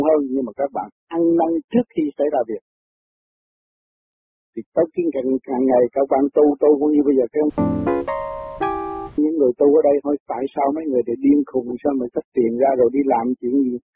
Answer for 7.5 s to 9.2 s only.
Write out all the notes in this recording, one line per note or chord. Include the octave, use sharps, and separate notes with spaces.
F2 A2 C4 D4
C#4 F4 G#4 B4
C#5 D#5 A#5 C6
E4 G4 G5 G#5 D6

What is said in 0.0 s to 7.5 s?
hơn nhưng mà các bạn ăn năn trước khi xảy ra việc. Thì tất nhiên càng, càng ngày các bạn tu tu cũng như bây giờ theo